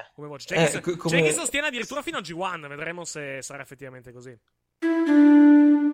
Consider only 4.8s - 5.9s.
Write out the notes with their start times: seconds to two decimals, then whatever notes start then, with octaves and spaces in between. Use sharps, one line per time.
4.82 E4
5.06 D4